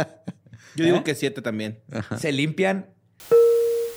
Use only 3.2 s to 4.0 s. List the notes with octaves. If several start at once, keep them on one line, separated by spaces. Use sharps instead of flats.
A#4